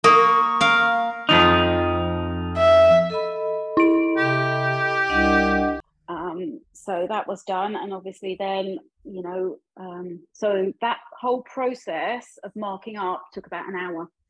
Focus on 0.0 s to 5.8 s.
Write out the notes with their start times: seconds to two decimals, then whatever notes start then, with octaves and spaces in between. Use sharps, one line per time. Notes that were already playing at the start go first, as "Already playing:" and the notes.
0.04 A#3 C#6 D#6
0.61 A#4 F5
1.29 F2 F3 D#4
2.57 E5
3.10 A4 D#5 B5
3.77 E4 D7
4.17 C3 G4
5.10 C2 D4 D#5 F#5